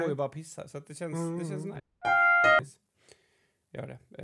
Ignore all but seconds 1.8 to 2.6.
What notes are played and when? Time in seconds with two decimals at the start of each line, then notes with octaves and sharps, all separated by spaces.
2.04 F5 G5
2.44 D#5